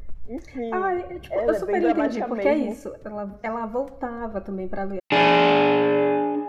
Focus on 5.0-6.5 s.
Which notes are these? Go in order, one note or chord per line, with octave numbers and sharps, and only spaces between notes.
D4 G#4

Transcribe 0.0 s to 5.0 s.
Enfim. Ah, tipo, eu é super é entendi, porque é isso. Ela, ela voltava também para ler